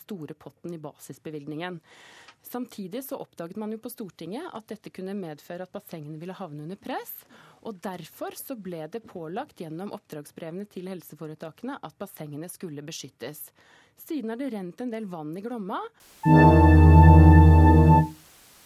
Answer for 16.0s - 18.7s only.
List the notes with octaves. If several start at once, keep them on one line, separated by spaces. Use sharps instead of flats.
E2 D#3 A5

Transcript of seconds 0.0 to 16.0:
store potten i basisbevilgningen. Samtidig så oppdaget man jo på Stortinget at dette kunne medføre at bassengene ville havne under press. Og Derfor så ble det pålagt gjennom oppdragsbrevene til helseforetakene at bassengene skulle beskyttes. Siden har det rent en del vann i Glomma,